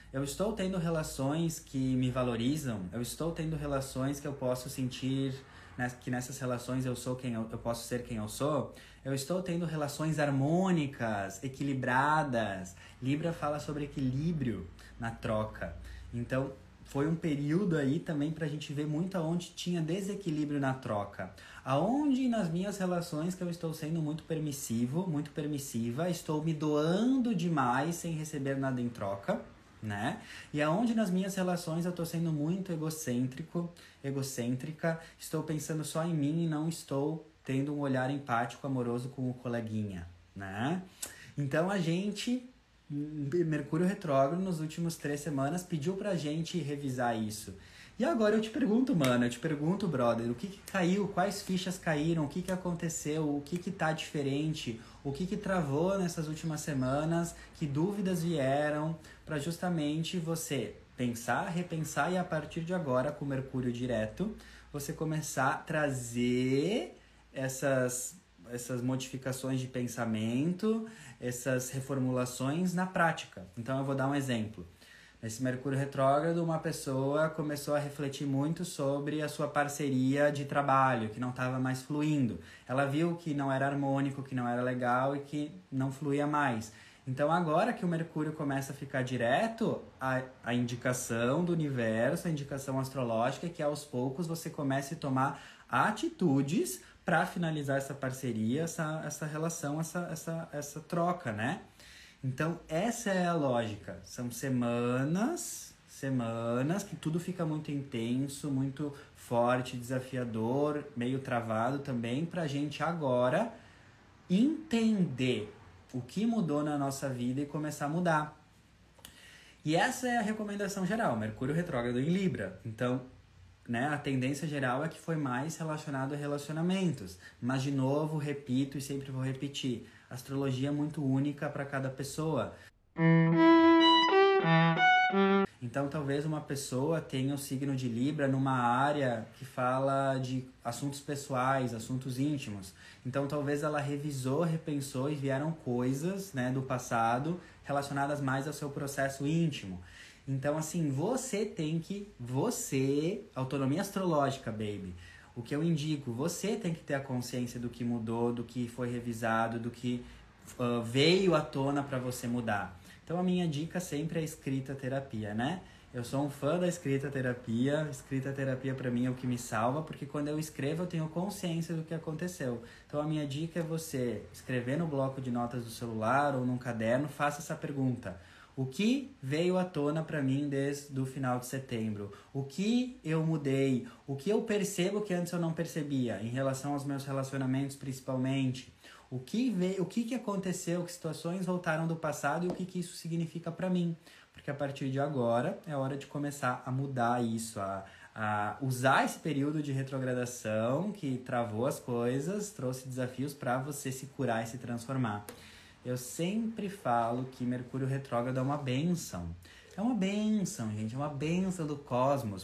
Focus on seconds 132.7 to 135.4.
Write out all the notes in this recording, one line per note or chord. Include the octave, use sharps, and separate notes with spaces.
E3
E4
B5
G4
E3
F#5
G3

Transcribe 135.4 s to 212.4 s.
Então, talvez uma pessoa tenha o signo de Libra numa área que fala de assuntos pessoais, assuntos íntimos. Então, talvez ela revisou, repensou e vieram coisas, né, do passado relacionadas mais ao seu processo íntimo. Então, assim, você tem que, você, autonomia astrológica, baby o que eu indico, você tem que ter a consciência do que mudou, do que foi revisado, do que uh, veio à tona para você mudar. Então a minha dica sempre é escrita terapia, né? Eu sou um fã da escrita terapia. Escrita terapia para mim é o que me salva, porque quando eu escrevo eu tenho consciência do que aconteceu. Então a minha dica é você escrever no bloco de notas do celular ou num caderno, faça essa pergunta: o que veio à tona para mim desde o final de setembro? O que eu mudei? O que eu percebo que antes eu não percebia em relação aos meus relacionamentos, principalmente? O que veio, o que, que aconteceu? Que situações voltaram do passado e o que, que isso significa para mim? Porque a partir de agora é hora de começar a mudar isso, a, a usar esse período de retrogradação que travou as coisas, trouxe desafios para você se curar e se transformar. Eu sempre falo que Mercúrio retrógrado é uma benção. É uma benção, gente, é uma benção do cosmos.